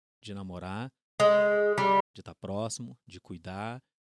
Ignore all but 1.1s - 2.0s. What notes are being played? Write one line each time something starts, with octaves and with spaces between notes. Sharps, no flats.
G#3
G3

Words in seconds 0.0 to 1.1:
de namorar